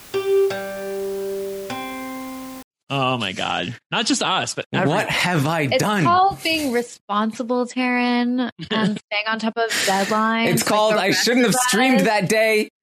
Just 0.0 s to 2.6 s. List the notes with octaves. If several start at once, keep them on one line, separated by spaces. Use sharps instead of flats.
G4
G3
C4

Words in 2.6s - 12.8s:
Oh my God! Not just us, but What have I It's done? called being responsible, Taran, and staying on top of deadlines. It's called the I shouldn't have streamed us. that day.